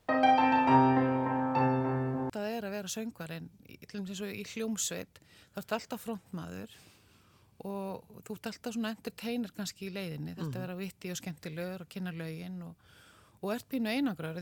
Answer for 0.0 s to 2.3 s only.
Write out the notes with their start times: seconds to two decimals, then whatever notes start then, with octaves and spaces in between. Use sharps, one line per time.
0.08 C4 D#5
0.23 G5
0.38 C4 A5
0.52 A5
0.67 C3 A#5
0.96 C4
1.26 C4
1.55 C3 A5
1.84 C3
2.14 C3